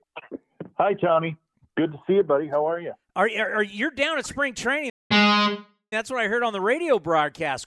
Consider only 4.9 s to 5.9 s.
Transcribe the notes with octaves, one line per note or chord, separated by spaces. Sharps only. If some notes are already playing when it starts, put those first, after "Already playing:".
G#3